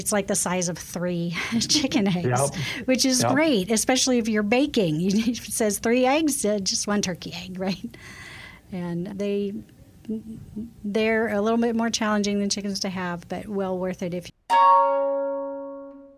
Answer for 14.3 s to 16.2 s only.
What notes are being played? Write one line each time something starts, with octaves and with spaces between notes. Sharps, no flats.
C#4 C#5 A#5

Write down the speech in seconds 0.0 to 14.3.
it's like the size of three chicken eggs, yep. which is yep. great, especially if you're baking. it says three eggs, uh, just one turkey egg, right? And they they're a little bit more challenging than chickens to have, but well worth it if